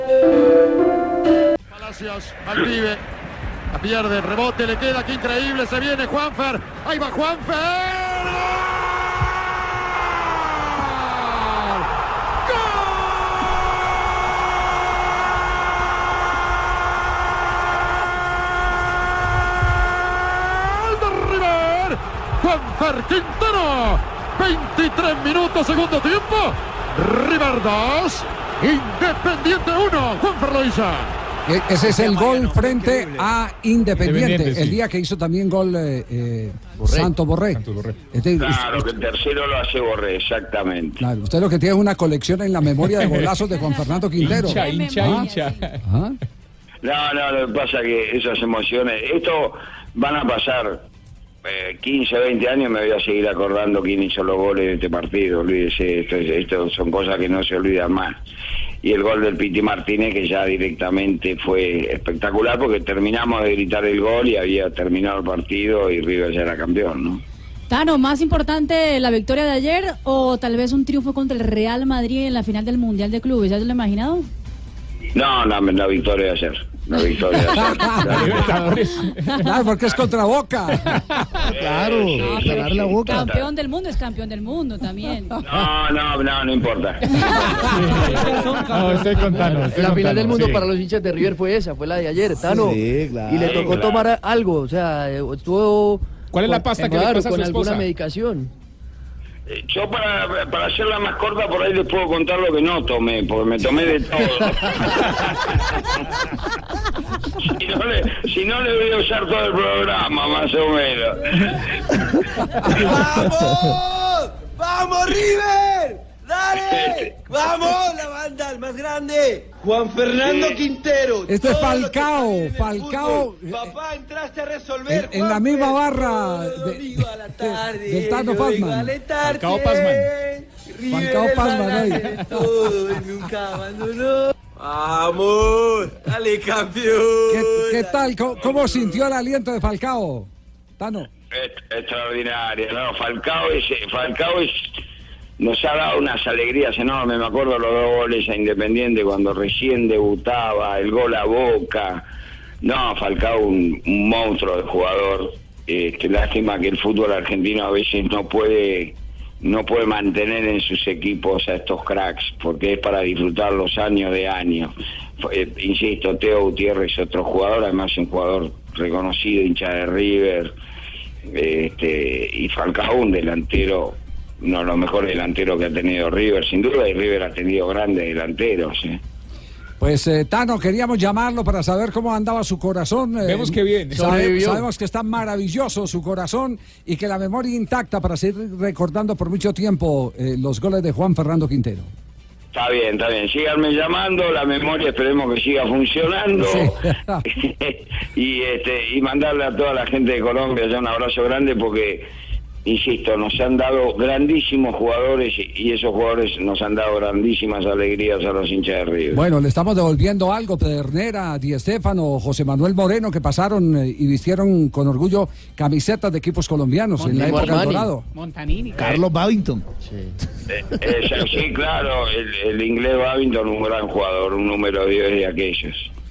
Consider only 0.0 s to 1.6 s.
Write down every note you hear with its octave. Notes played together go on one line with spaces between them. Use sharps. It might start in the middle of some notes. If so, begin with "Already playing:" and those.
Already playing: C4
C5
E4
D4 B4
F4
E4 D5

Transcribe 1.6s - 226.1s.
Palacios, al pibe. La pierde, rebote, le queda, qué increíble, se viene Juanfer. Ahí va Juanfer. ¡Gol! Juanfer Quintero. 23 minutos, segundo tiempo. River 2. Independiente 1. Juanfer lo hizo. E- Ese es el gol frente a Independiente, Independiente, sí. el día que hizo también gol eh, eh, Santo Borré. Este- Claro, que el tercero lo hace Borré, exactamente. Claro, usted lo que tiene es una colección en la memoria de golazos de Juan Fernando Quintero. Hincha, hincha, ¿Ah? hincha. Ajá. No, no, lo que pasa es que esas emociones, esto van a pasar eh, 15, 20 años, me voy a seguir acordando quién hizo los goles de este partido, olvídese, esto, esto son cosas que no se olvidan más. Y el gol del Piti Martínez, que ya directamente fue espectacular, porque terminamos de gritar el gol y había terminado el partido y River ya era campeón, ¿no? Tano, ¿más importante la victoria de ayer o tal vez un triunfo contra el Real Madrid en la final del Mundial de Clubes? ¿Ya se lo ha imaginado? No, no, la victoria de ayer. La victoria de ayer. Claro, porque es contra Boca. claro, ganar la Boca. Campeón del mundo es campeón del mundo también. No, no, no, no importa. No, estoy contando. estoy La final contando, del mundo sí. para los hinchas de River fue esa, fue la de ayer, Tano. Sí, claro. Y le tocó Claro. tomar algo, o sea, estuvo. ¿Cuál es la con- pasta que le pasa a con su alguna esposa? medicación. Yo para, para hacerla más corta por ahí les puedo contar lo que no tomé, porque me tomé de todo. si, no le, si no le voy a usar todo el programa, más o menos. ¡Vamos! ¡Vamos, River! ¡Dale! ¡Vamos, la banda, el más grande! Juan Fernando Sí. Quintero. Este es Falcao, Falcao, fútbol. Papá, entraste a resolver. En, en la misma barra de, tarde, del Tano a Pazman. Falcao Pazman. Falcao Pazman, balance ahí. de todo y nunca abandonó. ¡Vamos! ¡Dale, campeón! ¿Qué, qué tal? ¿Cómo, cómo sintió el aliento de Falcao? Tano. Extraordinario, ¿no? Falcao es, Falcao es, nos ha dado unas alegrías enormes. Me acuerdo los dos goles a Independiente cuando recién debutaba, el gol a Boca. No, Falcao un, un monstruo de jugador. Este, lástima que el fútbol argentino a veces no puede no puede mantener en sus equipos a estos cracks porque es para disfrutarlos año de año. Fue- eh, insisto, Teo Gutiérrez es otro jugador, además un jugador reconocido, hincha de River, este, y Falcao un delantero, uno de los mejores delanteros que ha tenido River, sin duda, y River ha tenido grandes delanteros. ¿eh? Pues eh, Tano, queríamos llamarlo para saber cómo andaba su corazón. eh, Vemos que bien. sabe- sabemos que está maravilloso su corazón y que la memoria intacta para seguir recordando por mucho tiempo eh, los goles de Juan Fernando Quintero. Está bien, está bien. Síganme llamando, la memoria esperemos que siga funcionando. y este y mandarle a toda la gente de Colombia ya un abrazo grande porque, insisto, nos han dado grandísimos jugadores y, esos jugadores nos han dado grandísimas alegrías a los hinchas de River. Bueno, le estamos devolviendo algo, Pedernera, Di Estefano, José Manuel Moreno, que pasaron eh, y vistieron con orgullo camisetas de equipos colombianos en la época del. Dorado. Montanini. Carlos Babington. Eh, eh, sí, claro, el, el inglés Babington, un gran jugador, un número 10 de aquellos.